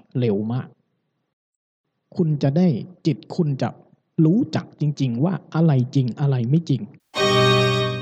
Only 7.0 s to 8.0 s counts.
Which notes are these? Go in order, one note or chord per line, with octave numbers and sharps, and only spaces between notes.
B1 G2 G4 D#5 C#6 A#6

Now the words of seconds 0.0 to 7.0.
เร็วมากคุณจะได้จิตคุณจะรู้จักจริง ๆ ว่าอะไรจริงอะไรไม่จริง